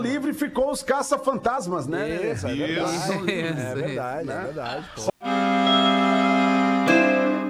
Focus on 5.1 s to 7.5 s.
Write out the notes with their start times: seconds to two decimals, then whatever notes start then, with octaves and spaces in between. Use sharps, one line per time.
5.23 G3 C4 G#4 F5
5.67 E5
6.87 D4 E4 C5